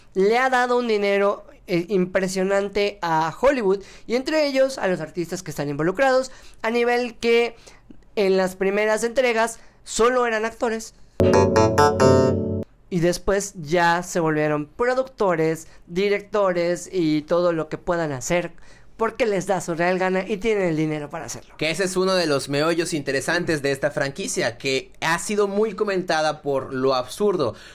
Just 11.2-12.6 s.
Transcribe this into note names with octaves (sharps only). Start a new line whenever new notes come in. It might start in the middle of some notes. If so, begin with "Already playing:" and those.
Already playing: G1 F#2 F#3 A3 D4
G2
A2
D3
G1 F#2 C3 F#3 A3 D4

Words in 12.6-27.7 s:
Y después ya se volvieron productores, directores y todo lo que puedan hacer porque les da su real gana y tienen el dinero para hacerlo. Que ese es uno de los meollos interesantes de esta franquicia, que ha sido muy comentada por lo absurdo.